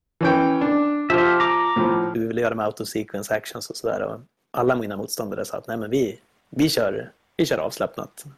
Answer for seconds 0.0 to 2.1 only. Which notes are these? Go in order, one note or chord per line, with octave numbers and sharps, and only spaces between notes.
E3 C#4 G5
D4
F3 F4 G4 E5
A#5 D6
A2 F3